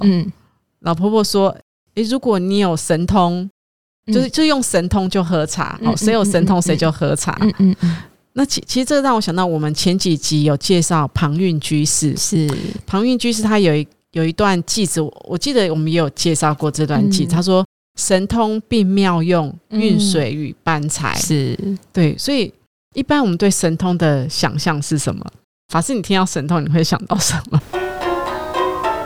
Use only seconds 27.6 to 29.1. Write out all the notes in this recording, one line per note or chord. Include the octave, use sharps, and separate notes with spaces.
G3 F#4
E3 A#3 C#4 F4
B2 B3 D#4
D#4 F#4 B4 C5
G3 D#4 A4 E5